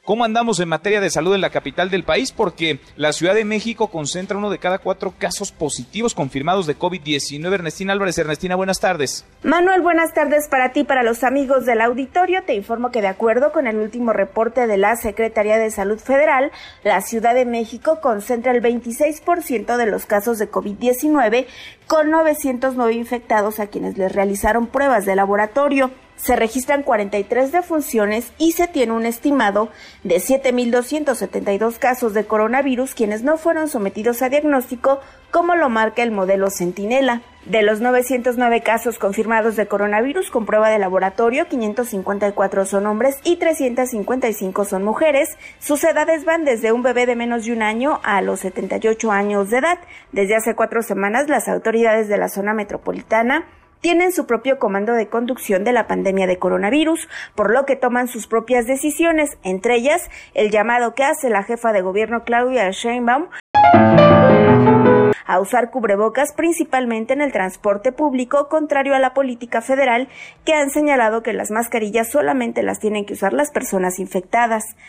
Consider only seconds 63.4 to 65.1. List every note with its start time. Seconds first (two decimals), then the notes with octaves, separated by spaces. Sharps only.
63.55 G#5
63.64 F5
63.73 A2 E5
63.92 E3
63.98 D5
64.10 A2
64.22 C5
64.30 G#3
64.47 B2
64.66 B2 A4
64.85 G#3 B4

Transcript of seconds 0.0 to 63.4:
¿Cómo andamos en materia de salud en la capital del país? Porque la Ciudad de México concentra uno de cada cuatro casos positivos confirmados de COVID-19. Ernestina Álvarez, Ernestina, buenas tardes. Manuel, buenas tardes para ti, para los amigos del auditorio. Te informo que de acuerdo con el último reporte de la Secretaría de Salud Federal, la Ciudad de México concentra el 26% de los casos de COVID-19 con 909 infectados a quienes les realizaron pruebas de laboratorio se registran 43 defunciones y se tiene un estimado de 7.272 casos de coronavirus quienes no fueron sometidos a diagnóstico como lo marca el modelo Centinela. De los 909 casos confirmados de coronavirus con prueba de laboratorio, 554 son hombres y 355 son mujeres. Sus edades van desde un bebé de menos de un año a los 78 años de edad. Desde hace cuatro semanas, las autoridades de la zona metropolitana tienen su propio comando de conducción de la pandemia de coronavirus, por lo que toman sus propias decisiones, entre ellas el llamado que hace la jefa de gobierno Claudia Sheinbaum